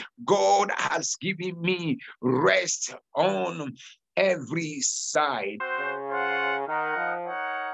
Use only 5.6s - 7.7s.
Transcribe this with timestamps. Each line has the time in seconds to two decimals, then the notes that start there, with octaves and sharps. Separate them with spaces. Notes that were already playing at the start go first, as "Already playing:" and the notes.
Already playing: C4 F#4 C5
5.79 C#3
6.08 F4 C5 F#5
6.67 D#3 D#4 A#4 D#5 F#5
6.96 F3
7.26 D#4 A#4 C#5 F#5